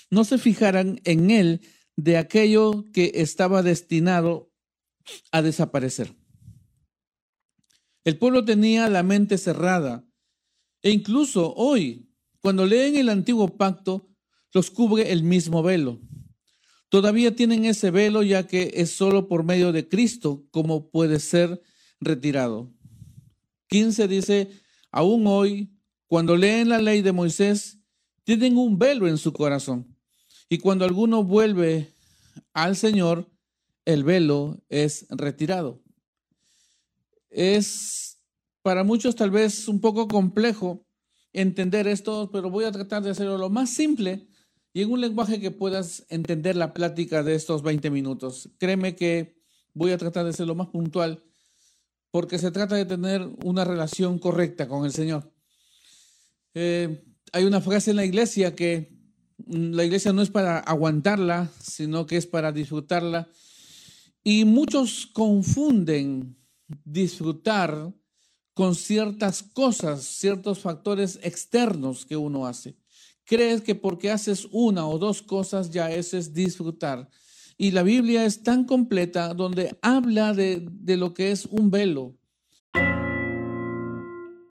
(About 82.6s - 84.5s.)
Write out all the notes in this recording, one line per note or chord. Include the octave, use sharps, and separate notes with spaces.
F2 A#2 C#4 F4 E5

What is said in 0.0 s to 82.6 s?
no se fijaran en él de aquello que estaba destinado a desaparecer. El pueblo tenía la mente cerrada e incluso hoy, cuando leen el antiguo pacto, los cubre el mismo velo. Todavía tienen ese velo ya que es solo por medio de Cristo como puede ser retirado. 15 dice, aún hoy, cuando leen la ley de Moisés, tienen un velo en su corazón. Y cuando alguno vuelve al Señor, el velo es retirado. Es para muchos tal vez un poco complejo entender esto, pero voy a tratar de hacerlo lo más simple y en un lenguaje que puedas entender la plática de estos 20 minutos. Créeme que voy a tratar de ser lo más puntual porque se trata de tener una relación correcta con el Señor. Eh, hay una frase en la iglesia que mm, la iglesia no es para aguantarla, sino que es para disfrutarla. Y muchos confunden disfrutar con ciertas cosas, ciertos factores externos que uno hace. Crees que porque haces una o dos cosas ya ese es disfrutar. Y la Biblia es tan completa donde habla de, lo que es un velo.